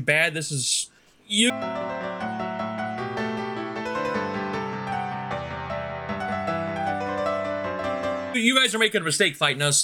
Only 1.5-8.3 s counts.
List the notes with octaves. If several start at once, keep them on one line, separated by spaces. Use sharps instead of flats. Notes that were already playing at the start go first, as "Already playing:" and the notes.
Already playing: A2 C4 E5
F#3 E5
D5
F#3
C5
F#3 D5
A2 F#5
F#3 E5
A2 E5
A2 F#5
B2 G4
A3 A4
A3 G4
E4
A3 A4
B4
D3 C5
B4
G2 A4
G2 G4
C3 A4
C3
G5
C3 F#5
C3
E2 D5
C3
G3 E5
G3
G2 E5
F#5
G2 E5
E3 E5
G2
G5
D4 F#5
B4
D4 C5
D5
D4 E5
D4 D5
F#2 C5
E5
C4 D5
C4 D5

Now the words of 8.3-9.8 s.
You guys are making a mistake fighting us.